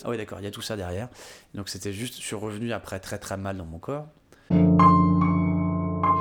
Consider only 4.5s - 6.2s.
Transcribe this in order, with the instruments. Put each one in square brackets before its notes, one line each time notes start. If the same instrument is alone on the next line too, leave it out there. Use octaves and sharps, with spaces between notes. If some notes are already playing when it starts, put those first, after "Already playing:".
Already playing: [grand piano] F#2 D3 F3 A3 C#4
[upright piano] C6
C#6
C6